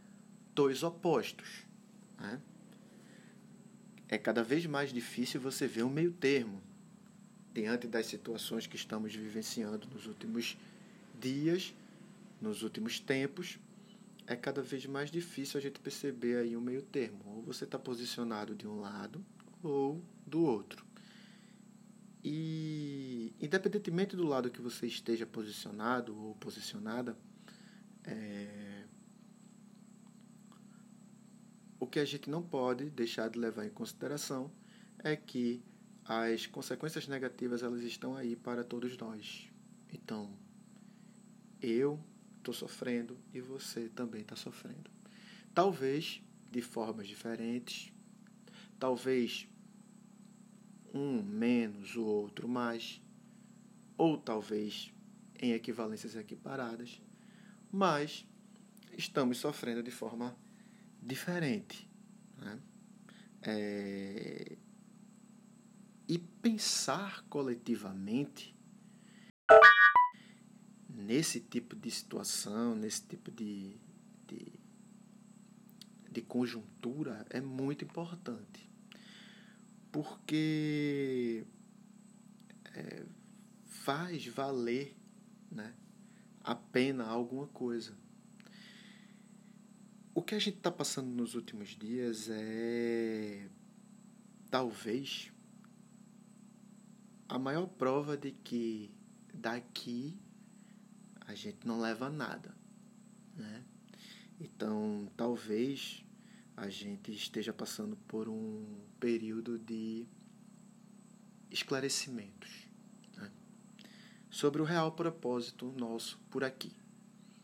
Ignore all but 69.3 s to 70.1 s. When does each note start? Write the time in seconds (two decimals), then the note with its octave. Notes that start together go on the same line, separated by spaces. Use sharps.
69.49 A4 D#5 E5 G5 E6 F#6
69.62 D6 F#6 G#6 A#6
69.96 B5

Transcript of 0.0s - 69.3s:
dois opostos. Né? É cada vez mais difícil você ver um meio termo diante das situações que estamos vivenciando nos últimos dias, nos últimos tempos. É cada vez mais difícil a gente perceber aí um meio termo. Ou você está posicionado de um lado ou do outro. E independentemente do lado que você esteja posicionado ou posicionada, é... o que a gente não pode deixar de levar em consideração é que as consequências negativas elas estão aí para todos nós. Então, eu estou sofrendo e você também está sofrendo. Talvez de formas diferentes, talvez um menos, o outro mais, ou talvez em equivalências equiparadas, mas estamos sofrendo de forma diferente. Né? É... E pensar coletivamente